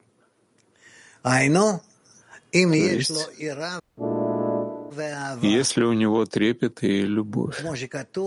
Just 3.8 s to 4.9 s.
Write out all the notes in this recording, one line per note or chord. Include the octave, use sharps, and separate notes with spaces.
A#2 G#3 A3 D4 E4 F#4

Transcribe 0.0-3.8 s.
То есть,